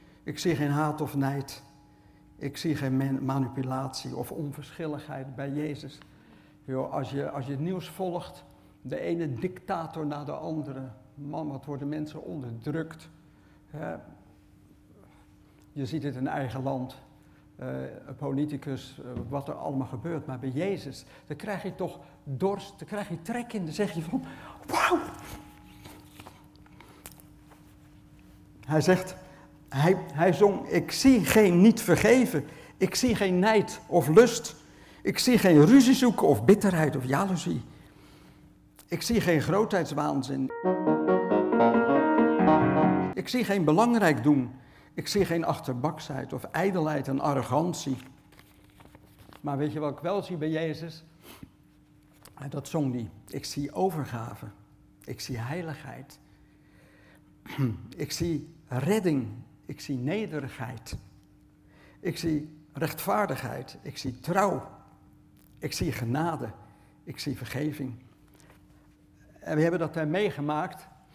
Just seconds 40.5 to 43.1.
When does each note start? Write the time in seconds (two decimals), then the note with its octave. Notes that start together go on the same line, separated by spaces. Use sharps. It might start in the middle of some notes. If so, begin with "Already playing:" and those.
Already playing: A#4
40.65 F#3 D#4
40.86 D#3 A#3
41.08 F#3 A#4
41.30 G#2 F#3
41.52 A#3
41.59 A#2
41.74 A#3
41.88 C#3
41.95 D#4
42.18 A#3
42.39 F#2
42.47 D#3
42.61 C#3
42.76 D#3
42.83 F#2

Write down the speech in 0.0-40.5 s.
Ik zie geen haat of nijd. Ik zie geen man- manipulatie of onverschilligheid bij Jezus. Als, je, als je het nieuws volgt, de ene dictator na de andere. Man, wat worden mensen onderdrukt. Je ziet het in eigen land. Eh, politicus, eh, wat er allemaal gebeurt. Maar bij Jezus, dan krijg je toch dorst, dan krijg je trek in. Dan zeg je van, wauw. Hij zegt, hij, hij zong, ik zie geen niet vergeven. Ik zie geen nijd of lust. Ik zie geen ruzie zoeken of bitterheid of jaloezie. Ik zie geen grootheidswaanzin.